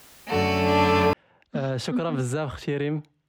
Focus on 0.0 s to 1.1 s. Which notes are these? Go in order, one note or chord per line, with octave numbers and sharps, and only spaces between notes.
F#2 D3 A3 F#4
D4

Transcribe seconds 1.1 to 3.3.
آه شكرا بزاف أختي ريم